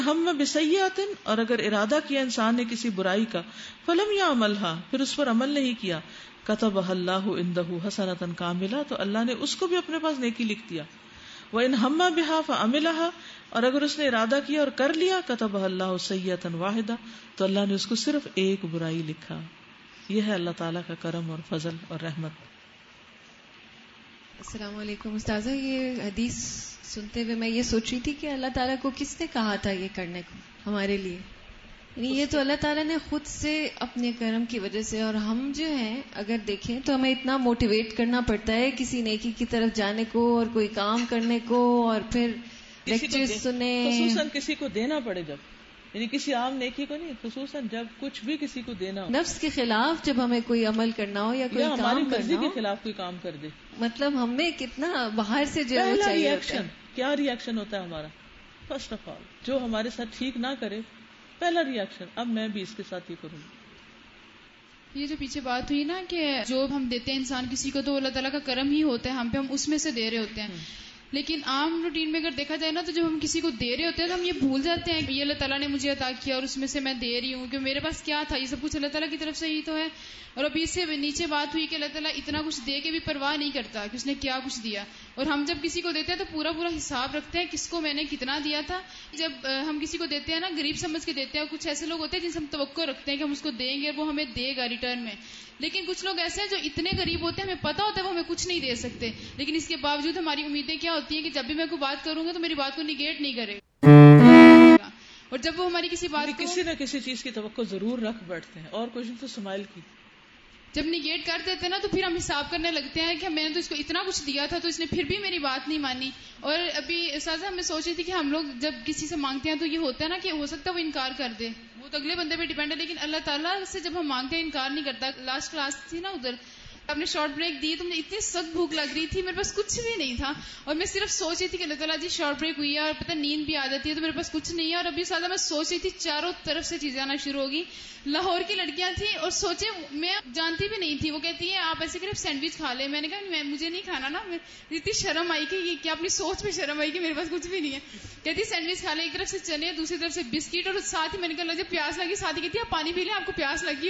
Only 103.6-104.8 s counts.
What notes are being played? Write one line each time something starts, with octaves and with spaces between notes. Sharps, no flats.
D3
B3 E4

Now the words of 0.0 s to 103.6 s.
ہم بسیات اور اگر ارادہ کیا انسان نے کسی برائی کا، فلم یا عمل ہا پھر اس پر عمل نہیں کیا۔ کتب اللہ اندہ حسنتن کا ملا تو اللہ نے اس کو بھی اپنے پاس نیکی لکھ دیا۔ وہ ان ہما بحاف املہ اور اگر اس نے ارادہ کیا اور کر لیا کتب اللہ سیتن واحدہ تو اللہ نے اس کو صرف ایک برائی لکھا۔ یہ ہے اللہ تعالیٰ کا کرم اور فضل اور رحمت۔ السلام علیکم استاذہ یہ حدیث سنتے ہوئے میں یہ سوچ رہی تھی کہ اللہ تعالیٰ کو کس نے کہا تھا یہ کرنے کو ہمارے لیے؟ یعنی یہ تو اللہ تعالیٰ نے خود سے اپنے کرم کی وجہ سے اور ہم جو ہیں اگر دیکھیں تو ہمیں اتنا موٹیویٹ کرنا پڑتا ہے کسی نیکی کی طرف جانے کو اور کوئی کام کرنے کو اور پھر لیکچر سنے خصوصاً کسی کو دینا پڑے جب۔ یعنی کسی عام نیکی کو نہیں خصوصاً جب کچھ بھی کسی کو دینا ہو۔ نفس کے خلاف جب ہمیں کوئی عمل کرنا ہو یا کوئی ہماری کام مرضی کے خلاف کوئی کام کر دے۔ مطلب ہمیں کتنا باہر سے جو چاہیے ریئیکشن کیا ریئیکشن ہوتا ہے ہمارا؟ فرسٹ آف آل جو ہمارے ساتھ ٹھیک نہ کرے پہلا ریئیکشن اب میں بھی اس کے ساتھ ہی کروں۔ گی یہ جو پیچھے بات ہوئی نا کہ جو ہم دیتے ہیں انسان کسی کو تو اللہ تعالیٰ کا کرم ہی ہوتا ہے ہم پہ ہم اس میں سے دے رہے ہوتے ہیں۔ لیکن عام روٹین میں اگر دیکھا جائے نا تو جب ہم کسی کو دے رہے ہوتے ہیں تو ہم یہ بھول جاتے ہیں کہ یہ اللہ تعالیٰ نے مجھے عطا کیا اور اس میں سے میں دے رہی ہوں کہ میرے پاس کیا تھا؟ یہ سب کچھ اللہ تعالیٰ کی طرف سے ہی تو ہے۔ اور ابھی اس سے نیچے بات ہوئی کہ اللہ تعالیٰ اتنا کچھ دے کے بھی پرواہ نہیں کرتا کہ اس نے کیا کچھ دیا۔ اور ہم جب کسی کو دیتے ہیں تو پورا پورا حساب رکھتے ہیں کس کو میں نے کتنا دیا تھا۔ جب ہم کسی کو دیتے ہیں نا، غریب سمجھ کے دیتے ہیں اور کچھ ایسے لوگ ہوتے ہیں جن سے ہم توقع رکھتے ہیں کہ ہم اس کو دیں گے وہ ہمیں دے گا ریٹرن میں۔ لیکن کچھ لوگ ایسے ہیں جو اتنے غریب ہوتے ہیں ہمیں پتا ہوتا ہے وہ ہمیں کچھ نہیں دے سکتے۔ لیکن اس کے باوجود ہماری امیدیں کیا ہوتی ہیں کہ جب بھی میں کوئی بات کروں گا تو میری بات کو نگیٹ نہیں کرے